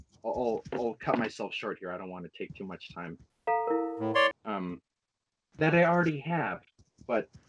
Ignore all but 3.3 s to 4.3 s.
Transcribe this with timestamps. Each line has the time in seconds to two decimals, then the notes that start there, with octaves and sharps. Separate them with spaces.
3.47 A4 F5 A#5
3.67 E4 A#4
3.99 A2
4.15 C#5 D5 C6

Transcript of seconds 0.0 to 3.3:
I'll, I'll, I'll cut myself short here. I don't want to take too much time.